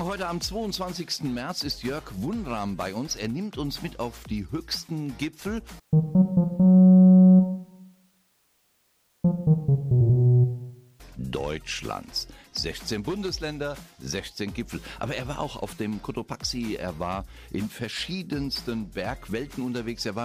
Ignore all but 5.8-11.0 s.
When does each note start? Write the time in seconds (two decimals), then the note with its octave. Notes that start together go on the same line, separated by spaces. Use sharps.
5.93 D#3
6.15 F#3
6.37 F3
6.59 F#3
9.24 F3
9.47 D#3
9.68 C#3
9.91 B2
10.00 A#2
10.09 B2